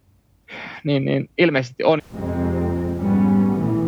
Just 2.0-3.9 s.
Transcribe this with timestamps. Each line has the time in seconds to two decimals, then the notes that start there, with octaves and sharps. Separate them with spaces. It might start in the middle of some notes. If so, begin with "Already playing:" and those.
2.10 A#1 F2 C3 G#3 C4
2.96 G#2 G3 B3 C#4
3.54 A#1 A2 E3